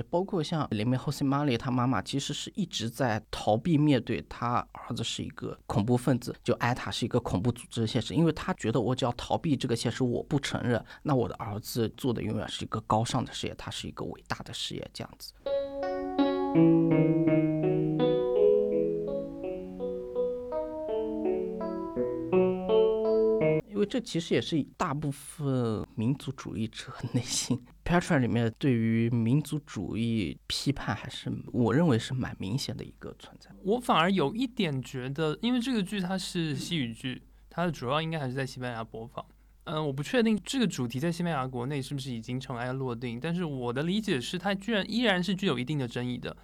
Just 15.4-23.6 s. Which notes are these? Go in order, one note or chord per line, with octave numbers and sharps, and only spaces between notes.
C#4
F#4
C#4
E3
D#3
D#3
F#3
B3
G#3
E3
C#4
F#3
B3
B3
D#4
A3
F#3
E4
B2
F#3
A3
E4
D#3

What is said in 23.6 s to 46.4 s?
因为这其实也是大部分民族主义者内心。Petra 里面对于民族主义批判，还是我认为是蛮明显的一个存在。我反而有一点觉得，因为这个剧它是西语剧，它的主要应该还是在西班牙播放。嗯，我不确定这个主题在西班牙国内是不是已经尘埃落定，但是我的理解是，它居然依然是具有一定的争议的。